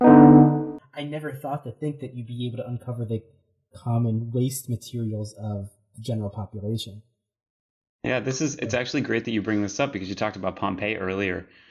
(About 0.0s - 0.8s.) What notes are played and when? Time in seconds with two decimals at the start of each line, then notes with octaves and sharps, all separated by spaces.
0.01 B3
0.04 D#4
0.07 D3